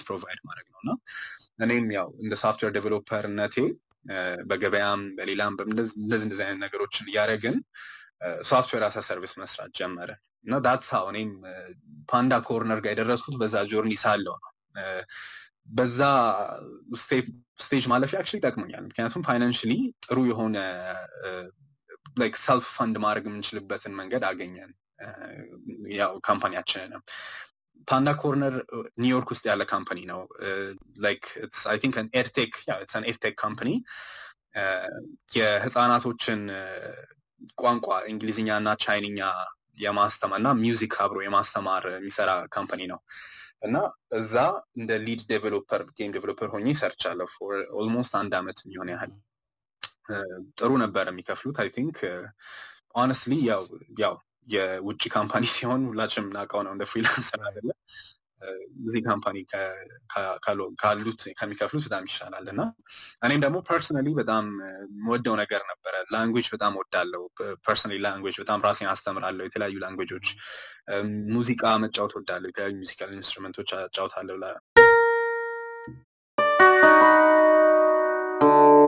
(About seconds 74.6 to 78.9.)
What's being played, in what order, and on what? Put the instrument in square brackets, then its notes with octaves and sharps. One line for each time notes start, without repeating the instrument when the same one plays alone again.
[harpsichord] A#4
[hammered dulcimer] D5
F#4
D#4
B5
D3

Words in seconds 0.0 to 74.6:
provide ማድረግ ነው። እና እኔም ያው እንደ software developer ነቴ በገበያም በሌላም እንደዚህ እንደዚህ አይነት ነገሮችን እያደረግን software as a service መስራት ጀመረ እና that's how እኔም ፓንዳ ኮርነር ጋር የደረስኩት በዛ journey ሳለው ነው በዛ stage ማለፌ actually ይጠቅመኛል። ምክንያቱም financially ጥሩ የሆነ like self fund ማድረግ የምንችልበትን መንገድ አገኘን። ያው company ያችንንም ፓንዳ ኮርነር ኒውዮርክ ውስጥ ያለ company ነው። edtech company የህፃናቶችን ቋንቋ እንግሊዝኛ እና ቻይንኛ የማስተማር እና music አብሮ የማስተማር የሚሰራ company ነው እና እዛ እንደ lead developer game developer ሆኜ ሰርቻለሁ for almost አንድ አመት የሚሆን ያህል። ጥሩ ነበር የሚከፍሉት I think honestly ያው ያው የውጭ company ሲሆን ሁላችንም እናውቀው ነው እንደ freelancer አይደለ እዚህ company ካሉት ከሚከፍሉት በጣም ይሻላል። እና እኔም ደግሞ personally በጣም ወደው ነገር ነበረ። language በጣም ወዳለው personally language በጣም ራሴን አስተምራለሁ። የተለያዩ language ኦች ሙዚቃ መጫወት ወዳለሁ የተለያዩ musical instrument ኦች አጫውታለሁ